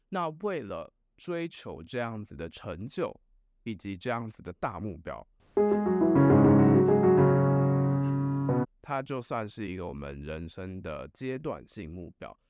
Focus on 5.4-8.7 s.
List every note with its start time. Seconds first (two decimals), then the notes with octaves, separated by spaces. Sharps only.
5.57 G#3 G#4
5.71 G#3 G#4
5.86 F#3 F#4
6.01 E3 E4
6.15 C#3 C#4
6.30 G#2 G#3
6.44 G#2 G#3
6.59 F#3 F#4
6.73 F#3 F#4
6.88 G#3 G#4
7.03 F#3 F#4
7.17 C#3 C#4
8.49 B2 B3